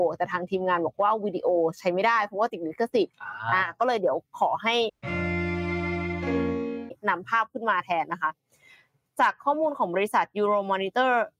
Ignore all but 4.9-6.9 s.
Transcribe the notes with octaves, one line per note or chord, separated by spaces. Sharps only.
B1 F2 D4 F4
A#3 C#4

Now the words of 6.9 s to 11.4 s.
นำภาพขึ้นมาแทนนะคะ จากข้อมูลของบริษัท Euromonitor